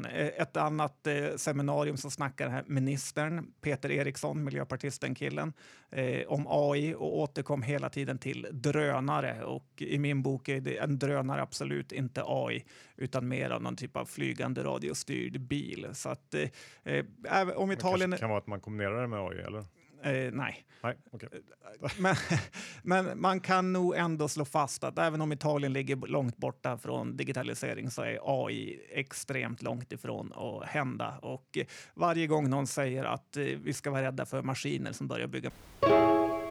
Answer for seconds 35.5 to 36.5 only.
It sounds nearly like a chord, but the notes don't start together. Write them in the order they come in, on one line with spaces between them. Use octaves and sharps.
C#5 E4 G#4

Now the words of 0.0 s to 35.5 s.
Eh, ett annat eh, seminarium som snackar här ministern Peter Eriksson, miljöpartisten killen, eh, om AI och återkom hela tiden till drönare och i min bok är det en drönare absolut inte AI utan mer av någon typ av flygande radiostyrd bil. Så att om Italien... Det kan vara att man kombinerar det med AI eller? Eh, nej. nej okay. men, men, man kan nog ändå slå fast att även om Italien ligger långt borta från digitalisering så är AI extremt långt ifrån att hända. Och varje gång någon säger att eh, vi ska vara rädda för maskiner som börjar bygga